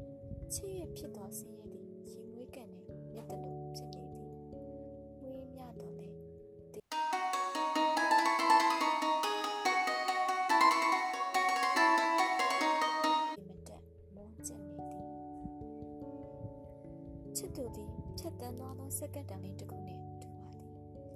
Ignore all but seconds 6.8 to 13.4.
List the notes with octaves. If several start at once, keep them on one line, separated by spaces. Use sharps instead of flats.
D#4
F#4
C#5
D#4
D#4
E4 G#5
A5
E4
C#6
E4 C6
A5
E4 C6
D#6
D#4 C#6
D#4
G#4 D#6
G#4
F#4 C#6
D#5
F#4
F#4
E4 A5
C6
E4 C#6
C#6
F#4
C#5
F#4 C#6
C#6
C#5
C6
E4 A5
E4
F#4 C#6
C#5 C6
C#6
D#4
D#5
D#4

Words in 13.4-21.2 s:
တ်တန်းသွားသောစက္ကန့်တန်လေးတစ်ခုနှင့်တူပါသည်